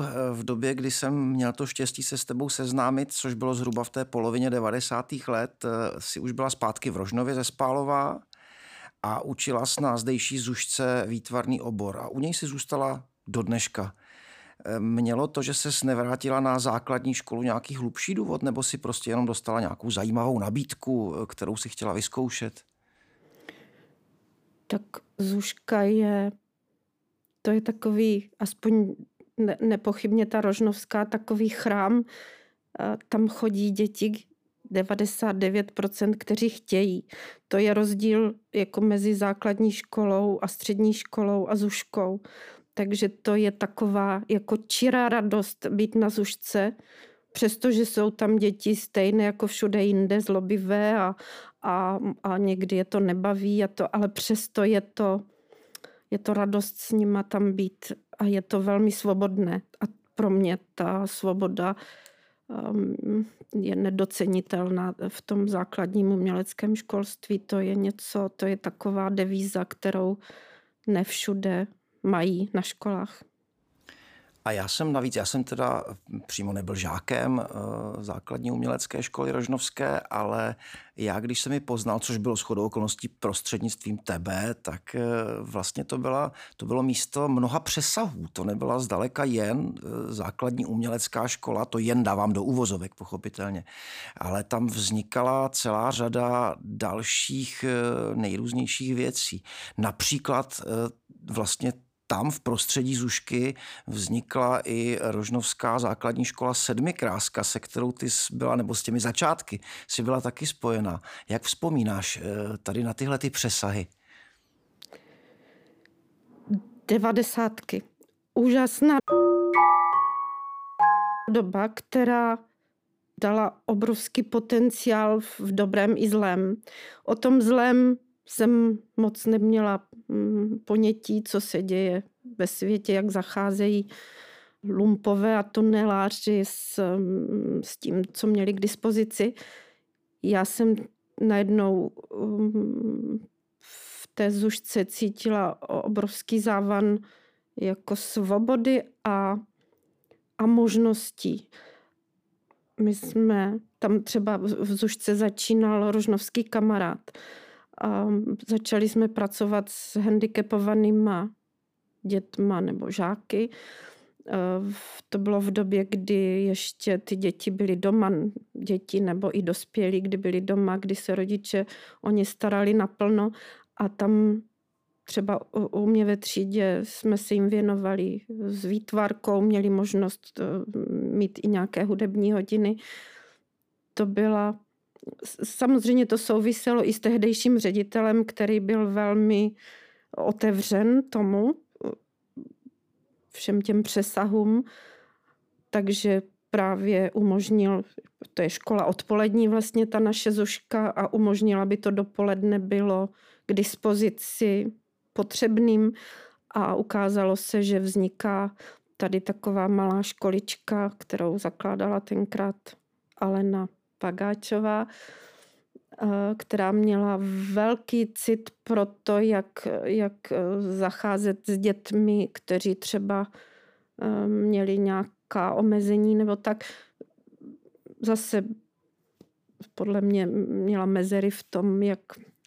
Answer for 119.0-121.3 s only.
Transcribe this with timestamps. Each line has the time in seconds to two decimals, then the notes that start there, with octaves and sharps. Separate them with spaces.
119.08 F4 D5 D#6
119.54 G#5 A5 B5 D6 B6 C#7
119.93 C#6
120.79 G#5 C6 G#6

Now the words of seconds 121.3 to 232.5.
doba, která dala obrovský potenciál v dobrém i zlém. O tom zlém jsem moc neměla mm, ponětí, co se děje ve světě, jak zacházejí lumpové a tuneláři s, s tím, co měli k dispozici. Já jsem najednou um, v té zušce cítila obrovský závan jako svobody a, a možností. My jsme tam třeba v Zušce začínal Rožnovský kamarád. A začali jsme pracovat s handicapovanýma dětma nebo žáky. Eh, to bylo v době, kdy ještě ty děti byly doma, děti nebo i dospělí, kdy byli doma, kdy se rodiče o ně starali naplno a tam třeba u mě ve třídě jsme se jim věnovali s výtvarkou, měli možnost eh, mít i nějaké hudební hodiny. To byla, samozřejmě to souviselo i s tehdejším ředitelem, který byl velmi otevřen tomu, všem těm přesahům, takže právě umožnil, to je škola odpolední vlastně ta naše Zuška a umožnila, aby to dopoledne bylo k dispozici potřebným. A ukázalo se, že vzniká tady taková malá školička, kterou zakládala tenkrát Alena Pagáčová, která měla velký cit pro to, jak, jak eh, zacházet s dětmi, kteří třeba eh, měli nějaká omezení nebo tak. Zase podle mě měla mezery v tom, jak